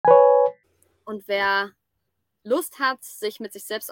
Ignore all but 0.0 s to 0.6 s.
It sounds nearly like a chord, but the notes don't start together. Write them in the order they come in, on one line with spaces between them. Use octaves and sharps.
G#5 B4 C#5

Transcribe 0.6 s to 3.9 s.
Und wer Lust hat, sich mit sich selbst